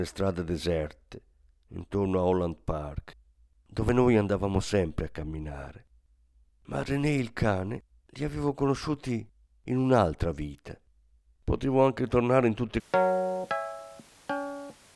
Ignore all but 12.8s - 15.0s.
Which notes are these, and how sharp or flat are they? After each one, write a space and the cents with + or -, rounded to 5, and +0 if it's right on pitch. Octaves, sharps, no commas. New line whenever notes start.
F#3 +0 A#4 -15 C#5 +0
C#5 +0 E5 +0 G#5 -25
C#4 +35 G5 +30